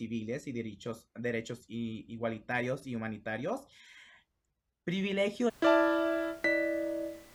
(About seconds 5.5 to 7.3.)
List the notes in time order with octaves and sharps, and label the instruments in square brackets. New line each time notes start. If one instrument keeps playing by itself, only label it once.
[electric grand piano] E4 D5 A5 [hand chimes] E5 F6 G#6
[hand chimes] E4 D5 D#5 [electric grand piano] B6